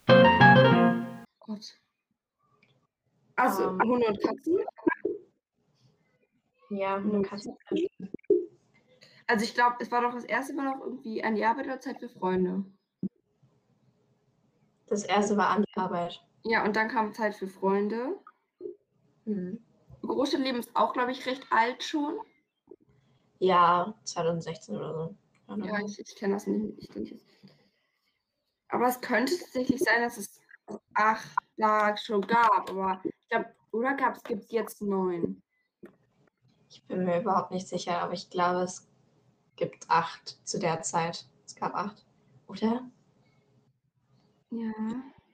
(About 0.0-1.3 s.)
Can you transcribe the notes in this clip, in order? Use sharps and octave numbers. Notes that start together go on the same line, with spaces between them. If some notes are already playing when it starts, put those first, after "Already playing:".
C3 F#3 A#3 C5
F2 A#5
C3 F#3 A#3 G#5
C3 C5
A#4
F3 A#3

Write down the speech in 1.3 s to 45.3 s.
Gott. Also, Ähm. Hunde und Katzen. Ja, du kannst. Also ich glaube, es war doch das erste Mal noch irgendwie an die Arbeit oder Zeit für Freunde. Das erste war an die Arbeit. Ja, und dann kam Zeit für Freunde. Mhm. Großstadtleben ist auch, glaube ich, recht alt schon. Ja, 2016 oder so. Ja, ich, ich kenne das nicht. Ich denke, aber es könnte tatsächlich sein, dass es acht da schon gab. Aber ich glaube, oder gab es, gibt es jetzt neun? Ich bin mir überhaupt nicht sicher, aber ich glaube, es gibt acht zu der Zeit. Es gab acht. Oder? Ja.